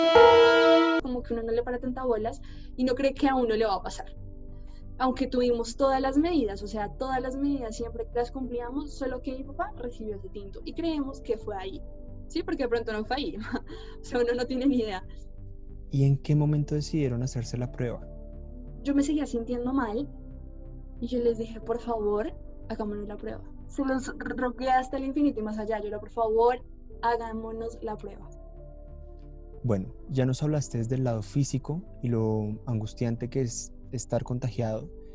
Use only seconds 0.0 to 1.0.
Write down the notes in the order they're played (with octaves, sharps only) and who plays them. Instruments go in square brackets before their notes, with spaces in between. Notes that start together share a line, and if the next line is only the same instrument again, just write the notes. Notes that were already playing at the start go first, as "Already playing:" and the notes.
Already playing: [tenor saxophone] E4
[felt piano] A#4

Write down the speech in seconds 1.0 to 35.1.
Como que uno no le para tanta bolas y no cree que a uno le va a pasar aunque tuvimos todas las medidas, o sea, todas las medidas siempre las cumplíamos, solo que mi papá recibió ese tinto y creemos que fue ahí. Sí, porque de pronto no fue ahí. o sea, uno no tiene ni idea. ¿Y en qué momento decidieron hacerse la prueba? Yo me seguía sintiendo mal y yo les dije, por favor, hagámonos la prueba. Se los rogué hasta el infinito y más allá. Yo era, por favor, hagámonos la prueba. Bueno, ya nos hablaste desde el lado físico y lo angustiante que es estar contagiado,